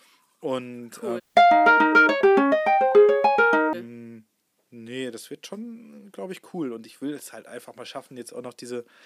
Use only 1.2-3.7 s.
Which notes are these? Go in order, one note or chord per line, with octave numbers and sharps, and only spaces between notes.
F5
D#4
A#4
D#4
A#4
C#5
G4
C#4
D#5
G5
C5
G#4
C#5
G#5
A#4
D#4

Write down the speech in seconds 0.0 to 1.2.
Und Cool.